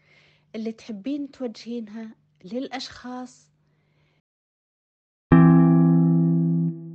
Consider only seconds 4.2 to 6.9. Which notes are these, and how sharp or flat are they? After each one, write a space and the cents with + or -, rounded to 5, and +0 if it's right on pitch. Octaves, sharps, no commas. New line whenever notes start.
E3 +20 C4 +0